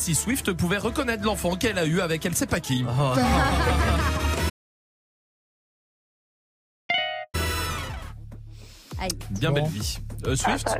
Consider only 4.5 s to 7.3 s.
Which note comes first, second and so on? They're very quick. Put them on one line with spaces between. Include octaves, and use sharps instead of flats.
F5 F#5 D#5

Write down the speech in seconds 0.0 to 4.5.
si Swift pouvait reconnaître l'enfant qu'elle a eu avec elle sait pas qui.